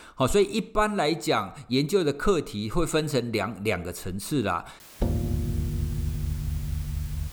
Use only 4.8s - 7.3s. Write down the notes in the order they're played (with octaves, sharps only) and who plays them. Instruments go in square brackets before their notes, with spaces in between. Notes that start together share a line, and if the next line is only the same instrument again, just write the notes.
[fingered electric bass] D1 G1 D#2 A#2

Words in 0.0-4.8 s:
好，所以一般来讲，研究的课题会分成两两个层次啦。